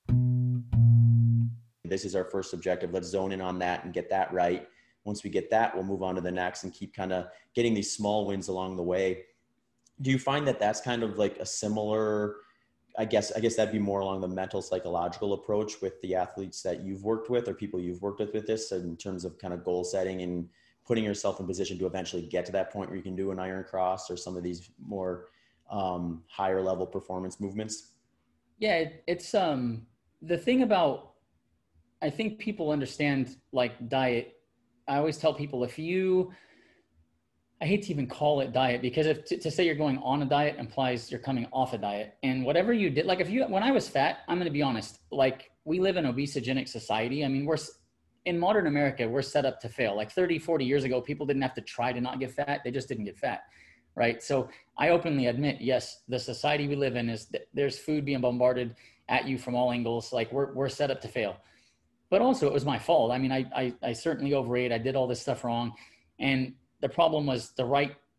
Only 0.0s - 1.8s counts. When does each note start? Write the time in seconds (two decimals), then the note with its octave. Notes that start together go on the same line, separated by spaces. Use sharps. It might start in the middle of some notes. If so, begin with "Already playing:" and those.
0.09 B2
0.72 A#2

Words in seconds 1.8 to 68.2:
this is our first objective let's zone in on that and get that right once we get that, we'll move on to the next and keep kind of getting these small wins along the way. Do you find that that's kind of like a similar? I guess I guess that'd be more along the mental psychological approach with the athletes that you've worked with or people you've worked with with this in terms of kind of goal setting and putting yourself in position to eventually get to that point where you can do an iron cross or some of these more um, higher level performance movements. Yeah, it's um the thing about I think people understand like diet I always tell people if you, I hate to even call it diet because if to, to, say you're going on a diet implies you're coming off a diet. And whatever you did, like if you, when I was fat, I'm going to be honest, like we live in obesogenic society. I mean, we're in modern America, we're set up to fail. Like 30, 40 years ago, people didn't have to try to not get fat. They just didn't get fat. Right. So I openly admit, yes, the society we live in is there's food being bombarded at you from all angles. Like we're, we're set up to fail but also it was my fault. I mean, I, I, I certainly overate. I did all this stuff wrong. And the problem was the right